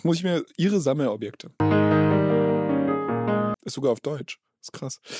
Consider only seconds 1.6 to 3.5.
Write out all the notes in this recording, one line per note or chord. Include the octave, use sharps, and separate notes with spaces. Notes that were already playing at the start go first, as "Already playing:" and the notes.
Already playing: G#2 D#3
G#3
D#3
G3
A#3
A#3
C#4
G#4
A#2
G#3